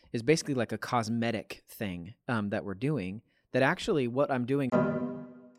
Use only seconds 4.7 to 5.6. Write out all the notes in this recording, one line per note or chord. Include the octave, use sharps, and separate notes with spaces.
B2 D#3 G3